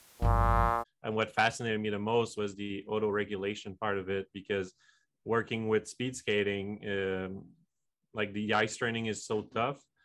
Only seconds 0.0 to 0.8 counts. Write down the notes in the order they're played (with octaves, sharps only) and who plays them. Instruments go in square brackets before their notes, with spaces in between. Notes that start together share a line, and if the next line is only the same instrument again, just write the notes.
[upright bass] G1 F2 [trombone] A#2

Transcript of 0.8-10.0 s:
and what fascinated me the most was the auto regulation part of it because working with speed skating, um, like the ice training is so tough